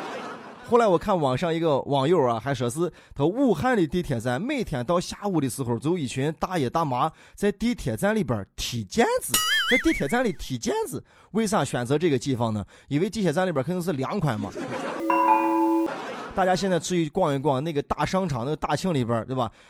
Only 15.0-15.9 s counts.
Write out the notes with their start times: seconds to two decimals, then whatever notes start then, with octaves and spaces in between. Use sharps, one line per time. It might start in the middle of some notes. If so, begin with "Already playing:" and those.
Already playing: E4 C#5
15.10 B5
15.28 A5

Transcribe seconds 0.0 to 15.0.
后来我看网上一个网友啊，还说是他武汉的地铁站每天到下午的时候，就一群大爷大妈在地铁站里边踢毽子，在地铁站里踢毽子。为啥选择这个地方呢？因为地铁站里边肯定是凉快嘛。